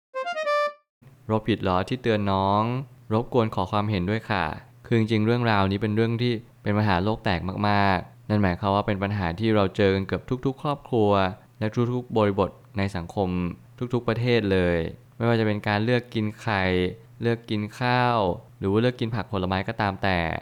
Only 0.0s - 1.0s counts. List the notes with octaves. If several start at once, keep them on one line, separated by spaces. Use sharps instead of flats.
C5
F5
D#5
D5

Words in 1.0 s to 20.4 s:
เราผิดหรอที่เตือนน้องรบกวนขอความเห็นด้วยค่ะคือจริงเรื่องราวนี้เป็นเรื่องที่เป็นปัญหาโลกแตกมากๆ นั่นหมายความว่าเป็นปัญหาที่เราเจอกันเกือบทุก ๆ ครอบครัวและทุกๆบริบทในสังคมทุกๆประเทศเลยไม่ว่าจะเป็นการเลือกกินไข่เลือกกินข้าวหรือว่าเลือกกินผักผลไม้ก็ตามแต่